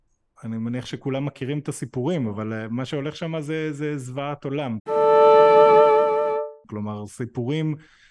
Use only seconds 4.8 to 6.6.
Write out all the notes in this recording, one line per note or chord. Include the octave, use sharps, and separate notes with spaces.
A4 D5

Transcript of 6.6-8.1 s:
כלומר סיפורים